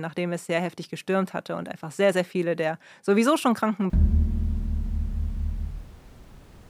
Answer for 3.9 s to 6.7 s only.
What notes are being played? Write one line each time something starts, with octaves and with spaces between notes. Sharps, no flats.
D#1 D2